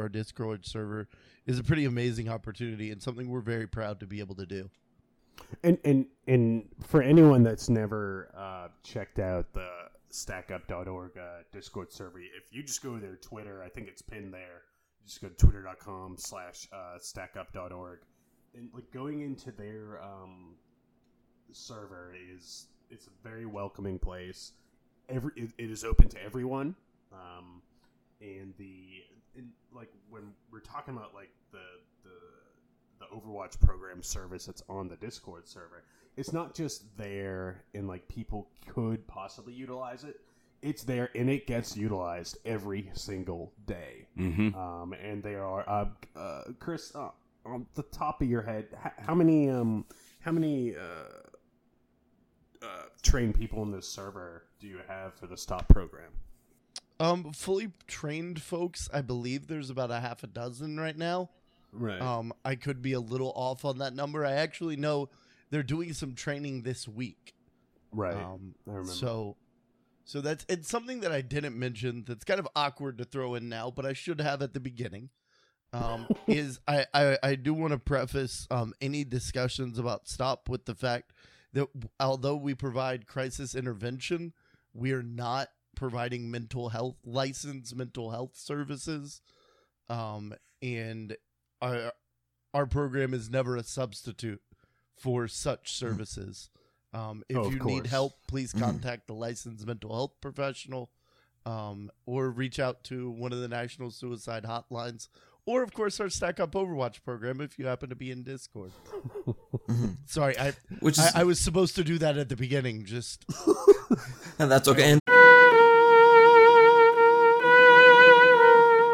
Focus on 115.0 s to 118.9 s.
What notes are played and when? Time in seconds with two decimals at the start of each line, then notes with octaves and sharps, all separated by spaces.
115.10 B4
115.56 A#4
116.97 A#4
117.43 B4
118.36 A#4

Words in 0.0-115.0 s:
our Discord server is a pretty amazing opportunity and something we're very proud to be able to do. And and and for anyone that's never uh, checked out the StackUp.org uh, Discord server, if you just go to their Twitter, I think it's pinned there. Just go to twitter.com slash uh, StackUp.org, and like going into their um, server is it's a very welcoming place. Every it, it is open to everyone, um, and the and like when we're talking about like the the the Overwatch program service that's on the Discord server. It's not just there and like people could possibly utilize it. It's there and it gets utilized every single day. Mm-hmm. Um, and they are uh, uh, Chris uh, on the top of your head. How, how many um how many uh, uh, trained people in this server do you have for the stop program? Um, fully trained folks, I believe there's about a half a dozen right now. Right. Um, I could be a little off on that number. I actually know they're doing some training this week. right. Um, I remember. so, so that's it's something that I didn't mention. That's kind of awkward to throw in now, but I should have at the beginning. Um, is I, I I do want to preface um any discussions about stop with the fact that although we provide crisis intervention, we are not providing mental health licensed mental health services. Um, and our our program is never a substitute for such services. Um, if Oh, you need help, please Mhm. contact the licensed mental health professional, um, or reach out to one of the national suicide hotlines, or of course our Stack Up Overwatch program if you happen to be in Discord. Sorry, I, Which is I I was supposed to do that at the beginning. Just and that's okay. And